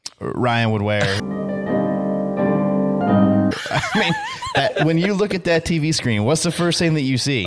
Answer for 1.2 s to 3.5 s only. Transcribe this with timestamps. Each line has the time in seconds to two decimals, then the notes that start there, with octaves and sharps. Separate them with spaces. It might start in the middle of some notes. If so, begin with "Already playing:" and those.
Already playing: D#2 D3 G3 C4
1.31 D#5
1.49 D5
1.66 D#2 D3 G3 C4 D#5
2.36 D#2 D3 G3 C4 D5
3.01 F5
3.07 G#2 G3 C4 D#4 D#5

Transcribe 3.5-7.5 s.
I mean, that, when you look at that TV screen, what's the first thing that you see?